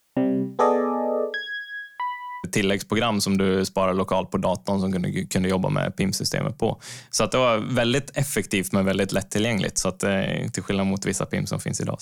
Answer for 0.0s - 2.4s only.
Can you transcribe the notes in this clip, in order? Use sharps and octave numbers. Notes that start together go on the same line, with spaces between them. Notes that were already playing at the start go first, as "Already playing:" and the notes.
C3 G3
B3 G#4 A4 D5 D#5
G#6
B5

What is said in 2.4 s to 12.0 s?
tilläggsprogram som du sparade lokalt på datorn som kunde, kunde jobba med PIM-systemet på. Så att det var väldigt effektivt men väldigt lättillgängligt. Så att, eh, till skillnad mot vissa PIM som finns idag.